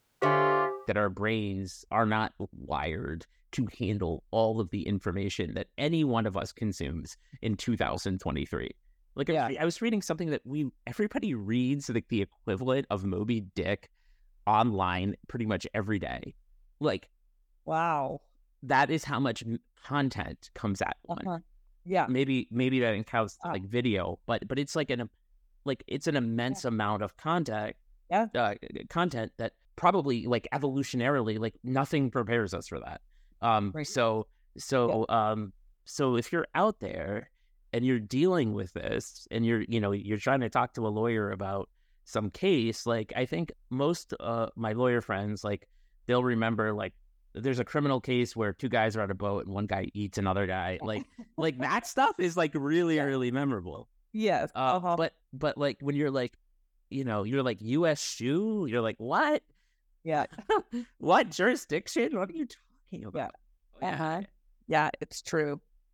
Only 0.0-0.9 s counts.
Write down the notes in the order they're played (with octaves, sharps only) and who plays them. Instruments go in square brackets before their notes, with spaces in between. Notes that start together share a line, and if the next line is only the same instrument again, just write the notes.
[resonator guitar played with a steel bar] D3 C#5 [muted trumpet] F4 [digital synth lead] G4 [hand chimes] C5 E5 G#5